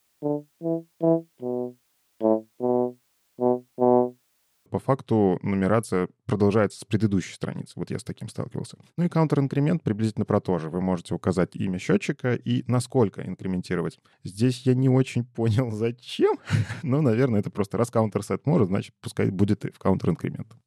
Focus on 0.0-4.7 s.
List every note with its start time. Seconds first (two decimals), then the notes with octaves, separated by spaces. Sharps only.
0.23 D3
0.63 E3
1.02 E3
1.42 B2
2.21 A2
2.61 B2
3.40 B2
3.79 B2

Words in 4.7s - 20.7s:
по факту нумерация продолжается с предыдущей страницы. Вот я с таким сталкивался. Ну и counter-инкремент приблизительно про то же. Вы можете указать имя счетчика и насколько инкрементировать. Здесь я не очень понял, зачем. но, наверное, это просто раз counter-set может, значит, пускай будет и в counter-инкремент.